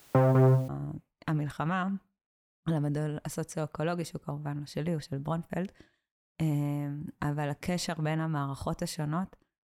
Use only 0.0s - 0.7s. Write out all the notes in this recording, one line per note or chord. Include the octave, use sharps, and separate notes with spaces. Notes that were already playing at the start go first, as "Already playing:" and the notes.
C3
C3